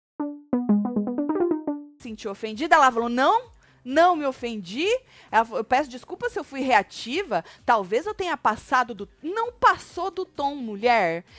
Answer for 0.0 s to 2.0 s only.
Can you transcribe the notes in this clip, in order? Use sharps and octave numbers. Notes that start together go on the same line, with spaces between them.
D4
B3
G#3
B3
G#3
B3
D4
D#4
G4
F4
D#4
D4